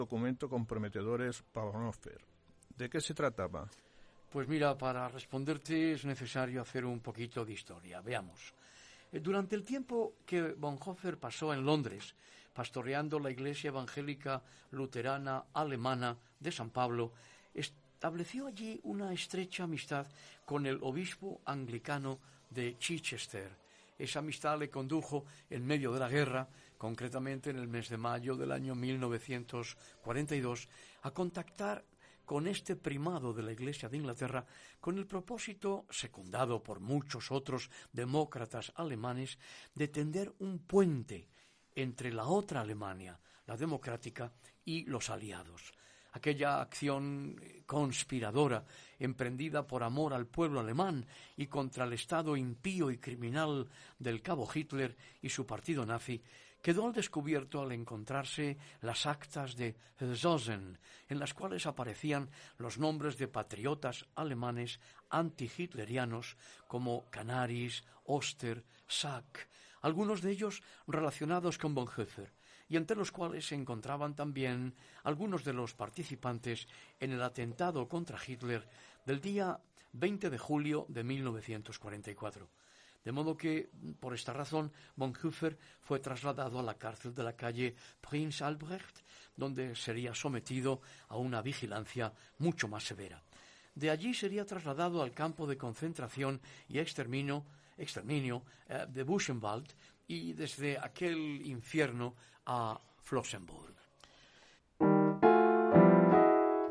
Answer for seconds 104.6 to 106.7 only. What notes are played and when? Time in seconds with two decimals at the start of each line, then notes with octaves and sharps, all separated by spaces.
104.80 D#3 G3
105.22 A3 F4 F#4 G#5
105.72 F3 G3 B3 E4 D5
106.11 E4 F#4 G#4 D#5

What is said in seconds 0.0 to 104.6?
documentos comprometedores para Bonhoeffer. ¿De qué se trataba? Pues mira, para responderte es necesario hacer un poquito de historia. Veamos. Eh, durante el tiempo que Bonhoeffer pasó en Londres, pastoreando la Iglesia Evangélica Luterana Alemana de San Pablo, estableció allí una estrecha amistad con el obispo anglicano de Chichester. Esa amistad le condujo en medio de la guerra, concretamente en el mes de mayo del año 1942, a contactar con este primado de la Iglesia de Inglaterra con el propósito, secundado por muchos otros demócratas alemanes, de tender un puente entre la otra Alemania, la democrática, y los aliados. Aquella acción conspiradora emprendida por amor al pueblo alemán y contra el Estado impío y criminal del cabo Hitler y su partido nazi quedó al descubierto al encontrarse las actas de Zosen, en las cuales aparecían los nombres de patriotas alemanes anti-hitlerianos como Canaris, Oster, Sack, algunos de ellos relacionados con Bonhoeffer, y entre los cuales se encontraban también algunos de los participantes en el atentado contra Hitler del día 20 de julio de 1944. De modo que, por esta razón, Bonhoeffer fue trasladado a la cárcel de la calle Prinz Albrecht, donde sería sometido a una vigilancia mucho más severa. De allí sería trasladado al campo de concentración y exterminio, exterminio eh, de Buchenwald y desde aquel infierno a Flossenburg.